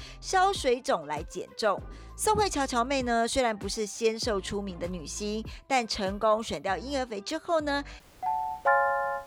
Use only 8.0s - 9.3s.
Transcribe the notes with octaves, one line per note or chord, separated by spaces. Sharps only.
F#5 A5
C#5 F5 G#5 C6 F6 A6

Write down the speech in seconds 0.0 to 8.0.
消水肿来减重。宋慧乔乔妹呢，虽然不是纤瘦出名的女星，但成功甩掉婴儿肥之后呢，